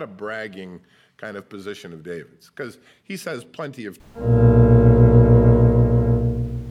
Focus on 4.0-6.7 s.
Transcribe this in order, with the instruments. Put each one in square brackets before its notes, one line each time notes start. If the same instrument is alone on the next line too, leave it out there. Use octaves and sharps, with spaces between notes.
[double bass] B1 A#2